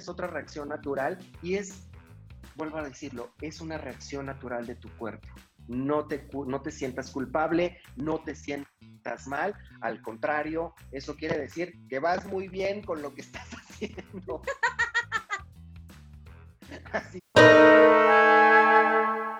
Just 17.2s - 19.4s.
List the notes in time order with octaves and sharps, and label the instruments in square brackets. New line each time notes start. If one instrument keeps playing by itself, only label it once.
[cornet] A3 [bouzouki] D#4 B4 D#5 [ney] A#4
[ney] G#5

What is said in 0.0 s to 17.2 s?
es otra reacción natural y es, vuelvo a decirlo, es una reacción natural de tu cuerpo. No te, no te sientas culpable, no te sientas mal, al contrario, eso quiere decir que vas muy bien con lo que estás haciendo. Así